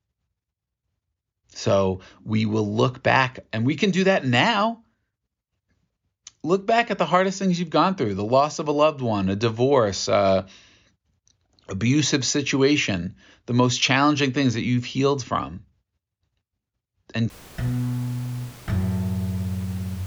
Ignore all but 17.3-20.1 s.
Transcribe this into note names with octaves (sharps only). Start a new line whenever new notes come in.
B2
F#2 A2